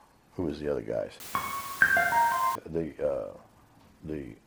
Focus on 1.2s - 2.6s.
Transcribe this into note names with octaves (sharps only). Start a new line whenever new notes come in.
C#6
G6
F5
A#5
C6